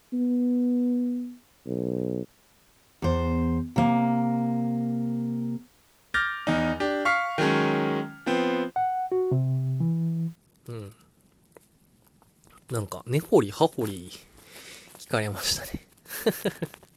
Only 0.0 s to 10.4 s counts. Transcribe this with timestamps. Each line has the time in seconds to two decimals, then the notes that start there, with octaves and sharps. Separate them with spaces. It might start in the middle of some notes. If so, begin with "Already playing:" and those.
0.13 B3
1.67 B1
3.02 E2 C5
3.76 C3 A#3
6.14 D6 F6 G6 A6 A#6
6.47 E2 D#4
6.80 D4 G4
7.05 F5 C#6 F6 B6 C7
7.38 D#3 F#3 G#3 C#4
8.26 F3 B3 C4
8.76 F#5
9.12 F#4
9.31 C3
9.80 E3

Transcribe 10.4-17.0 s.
うん。なんか、根掘り葉掘り聞かれましたね。